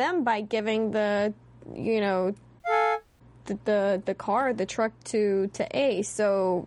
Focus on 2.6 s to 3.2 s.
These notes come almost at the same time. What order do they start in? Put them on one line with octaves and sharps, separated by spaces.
F5 A4 G#5